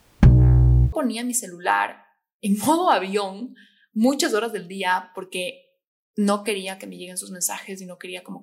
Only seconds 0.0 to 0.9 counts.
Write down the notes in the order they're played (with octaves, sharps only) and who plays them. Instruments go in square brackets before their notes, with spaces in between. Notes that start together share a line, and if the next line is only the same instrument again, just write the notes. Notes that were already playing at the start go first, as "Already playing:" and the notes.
[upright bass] B1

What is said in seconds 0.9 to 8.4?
ponía mi celular en modo avión muchas horas del día porque no quería que me lleguen sus mensajes y no quería como